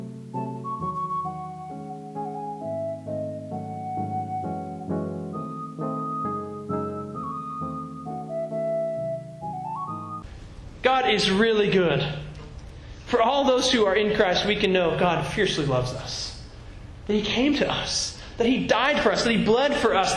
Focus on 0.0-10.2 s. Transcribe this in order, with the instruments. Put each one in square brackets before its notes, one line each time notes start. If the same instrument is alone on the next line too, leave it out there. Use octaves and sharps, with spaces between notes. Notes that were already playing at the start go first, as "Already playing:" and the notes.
Already playing: [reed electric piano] C3 F#3 A3
[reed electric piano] C3 F#3 A3 [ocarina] A5
[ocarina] C#6
[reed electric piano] E2 D#3 F#3 [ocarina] C#6
[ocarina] C#6
C#6
[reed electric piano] E2 D#3 F#3 [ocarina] F#5
[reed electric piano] D#3 G#3 C#4 G#4
[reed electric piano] D#3 G#3 C#4 G#4 [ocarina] G#5
[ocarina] F#5
G#5
[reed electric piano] G#2 D#3 A3 C4 D#4 [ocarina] E5
[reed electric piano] G#2 D#3 A3 C4 D#4 [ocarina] D#5
[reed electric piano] G#2 D#3 F#3 A3 C#4 [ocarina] F#5
[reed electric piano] G#2 D#3 F#3 A3 C#4
F#2 E3 G#3 C#4 F#4
F#2 E3 G#3 C#4 F#4
[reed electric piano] D#3 A3 C4 [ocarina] D#6
[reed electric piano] D#3 A3 C4 [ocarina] D#6
[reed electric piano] F#2 C#3 G#3 D#4 G#4
[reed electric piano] F#2 C#3 G#3 D#4 G#4 [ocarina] E6
[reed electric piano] E2 D#3 A3 C4 [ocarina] D#6
[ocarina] C#6
D#6
[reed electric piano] E2 D#3 A3 C4
[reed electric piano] D#3 A3 C#4 F#4 [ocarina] F#5
[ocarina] E5
[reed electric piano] D#3 A3 C#4 F#4 [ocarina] E5
[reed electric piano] C2 C3 D#3 F#3
[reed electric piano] C2 C3 D#3 F#3 [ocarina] G#5
[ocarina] F#5
A5
C#6
[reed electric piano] G#2 E3 A3 D#4 [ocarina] D#6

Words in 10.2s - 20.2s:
God is really good. For all those who are in Christ, we can know God fiercely loves us. That He came to us that He died for us, that He bled for us,